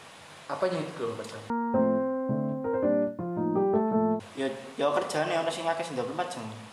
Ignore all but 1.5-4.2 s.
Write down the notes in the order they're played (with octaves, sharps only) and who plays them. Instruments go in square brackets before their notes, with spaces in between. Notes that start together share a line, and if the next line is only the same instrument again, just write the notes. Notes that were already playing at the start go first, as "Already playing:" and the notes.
Already playing: [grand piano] A#3 A#4
A2 F3 A3 C4 C5
D3 A3
A#4
C5
A#2 G3 A#3 D4 D5
F3 F4
A2 F3 A#3 D#4
G3 G4
A3 A4
A2 F3 A3 A#3 A4